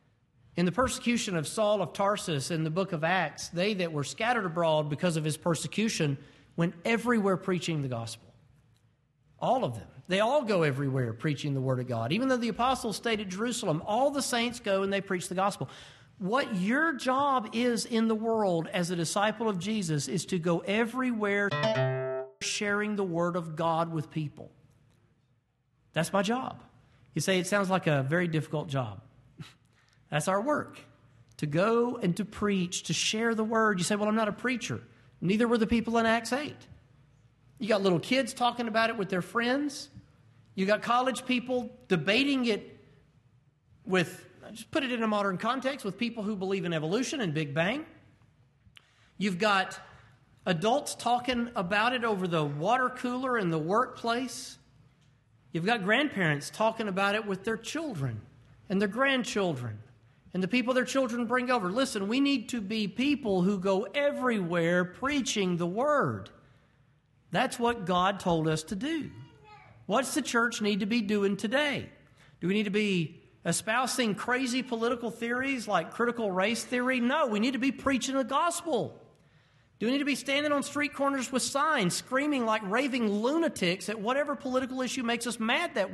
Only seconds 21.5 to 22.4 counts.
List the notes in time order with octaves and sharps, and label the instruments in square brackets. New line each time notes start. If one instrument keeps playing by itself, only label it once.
[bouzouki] D3
A3
C3